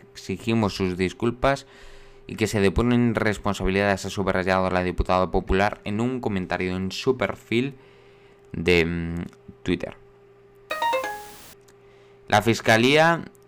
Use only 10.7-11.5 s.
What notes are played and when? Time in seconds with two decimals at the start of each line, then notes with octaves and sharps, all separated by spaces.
10.71 D#5
10.82 A#5
10.93 C5
11.04 G#4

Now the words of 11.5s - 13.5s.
La fiscalía